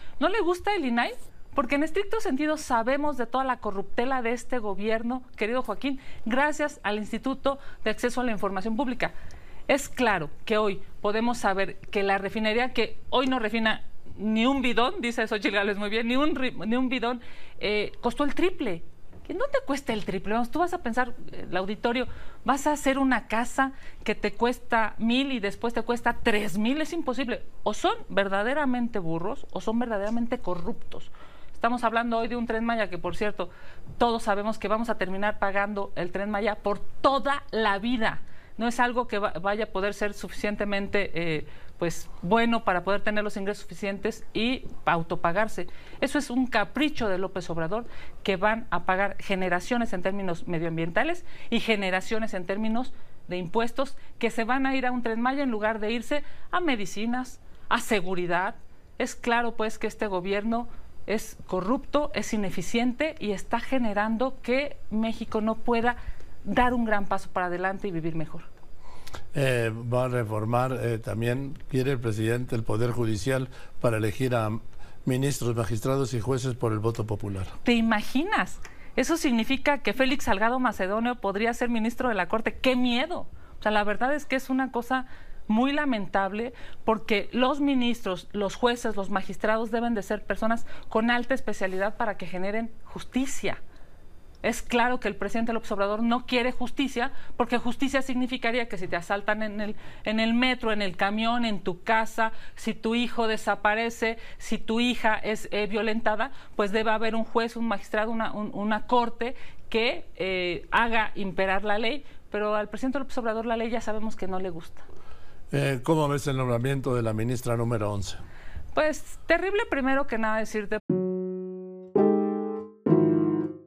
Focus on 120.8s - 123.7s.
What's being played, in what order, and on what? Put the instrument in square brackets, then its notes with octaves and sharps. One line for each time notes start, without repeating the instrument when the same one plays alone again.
[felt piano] F#3
G#3 D#4 G4 A4
G#2 D#3 F3 E4 F#4